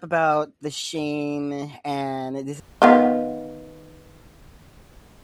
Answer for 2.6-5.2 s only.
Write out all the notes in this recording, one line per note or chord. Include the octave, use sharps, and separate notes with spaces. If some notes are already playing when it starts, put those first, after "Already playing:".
D#3 B3 F4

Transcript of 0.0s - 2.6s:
about the shame, and this